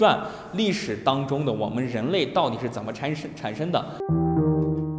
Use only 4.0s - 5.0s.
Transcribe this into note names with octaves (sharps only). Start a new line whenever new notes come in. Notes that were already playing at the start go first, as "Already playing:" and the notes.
Already playing: G4
E2
D#3